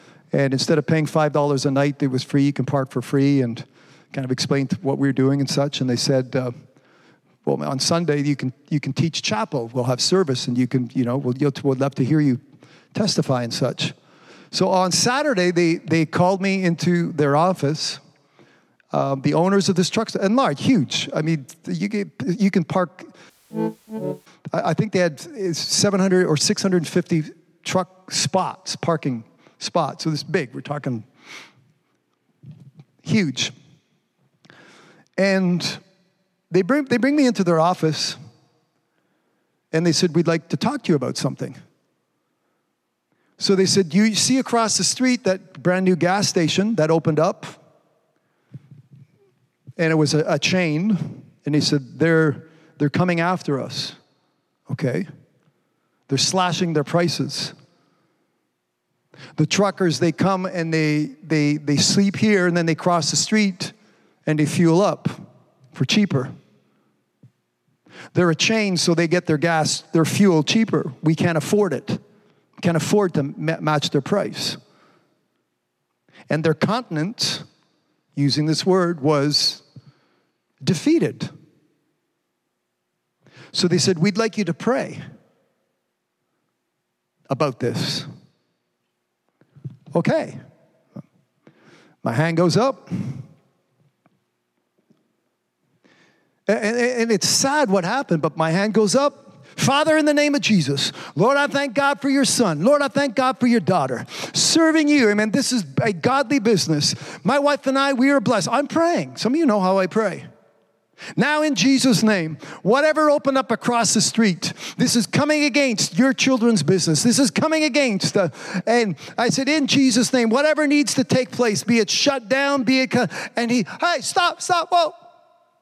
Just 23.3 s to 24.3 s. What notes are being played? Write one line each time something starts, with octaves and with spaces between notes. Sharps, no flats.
E3 A3
A3
D3 F#3